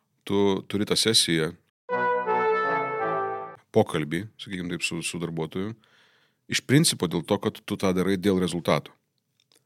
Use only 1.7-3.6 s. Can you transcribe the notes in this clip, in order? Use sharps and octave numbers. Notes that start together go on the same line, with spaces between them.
B2 F#3 B4
B2 F#3 A4
C#3 E3
A2 E3 G4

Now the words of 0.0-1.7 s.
tu turi tą sesiją,